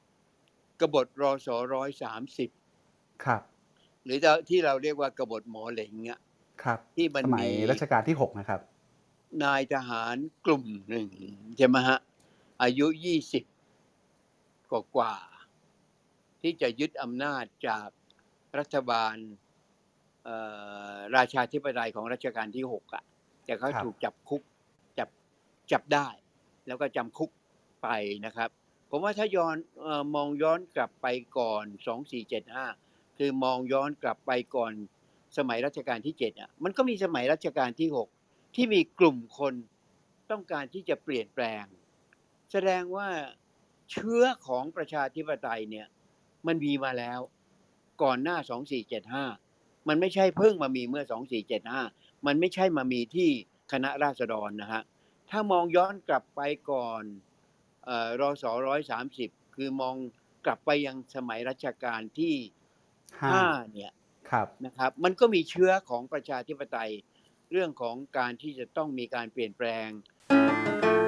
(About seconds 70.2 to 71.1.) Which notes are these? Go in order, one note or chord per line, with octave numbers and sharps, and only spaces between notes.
A2 F3 C#4
D4
G#3
A2 F3 A3